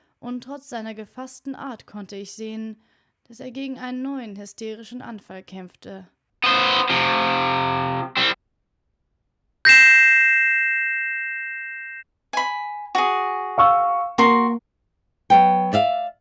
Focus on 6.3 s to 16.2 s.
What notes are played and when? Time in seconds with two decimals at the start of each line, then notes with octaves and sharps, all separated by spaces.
6.44 B3 C5
6.90 C3 F3
8.17 G3 C4
9.65 G6 A#6 C7 E7
12.33 G#5 B5
12.95 F#4 G#4
13.58 F5 C#6 E6
14.18 A#3 F#4 A#4 C6
15.30 F#3 B3 G5
15.73 D5 E5 F5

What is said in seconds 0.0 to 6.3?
und trotz seiner gefassten Art konnte ich sehen, dass er gegen einen neuen hysterischen Anfall kämpfte.